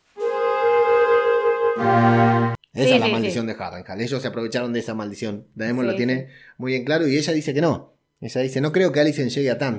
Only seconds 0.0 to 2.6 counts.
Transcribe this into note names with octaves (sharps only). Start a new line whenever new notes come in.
G#4 A#4 C5
A#2 A#3 F4 G4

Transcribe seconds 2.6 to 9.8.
Esa Sí, es la sí, maldición de Harrenhal. Ellos se aprovecharon de esa maldición. Daemon lo tiene muy en claro y ella dice que no. Ella dice, no creo que Alicent llegue a tanto.